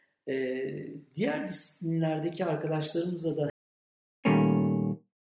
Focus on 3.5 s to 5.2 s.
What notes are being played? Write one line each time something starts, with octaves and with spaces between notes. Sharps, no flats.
A#2 D#3 G3 A3 A#3 C#4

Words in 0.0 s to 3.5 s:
e, diğer disiplinlerdeki arkadaşlarımızla da